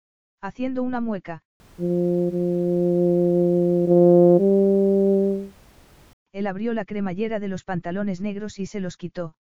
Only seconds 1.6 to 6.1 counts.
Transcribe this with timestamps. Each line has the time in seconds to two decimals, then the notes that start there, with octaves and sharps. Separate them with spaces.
1.80 F3
2.32 F3
3.87 F3
4.39 G3